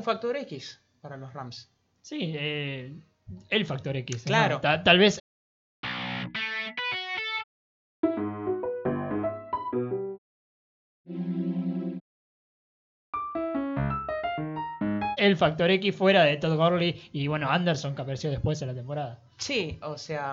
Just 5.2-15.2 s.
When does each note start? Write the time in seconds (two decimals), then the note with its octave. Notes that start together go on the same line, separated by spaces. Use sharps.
5.84 B1
6.35 A3
6.78 B4
6.92 F#4
7.18 A4
8.03 E4
8.17 G#2
8.46 F#4
8.63 B4
8.85 G1
9.11 G#2
9.23 E5
9.53 B5
9.73 B2
9.91 G3
11.05 F3 F#3 C4 E4
13.14 D6
13.35 E4
13.55 C#4
13.76 C#2
13.90 E6
14.09 D#5
14.23 F5
14.37 D#3
14.56 A#5
14.81 G#2
15.01 G#5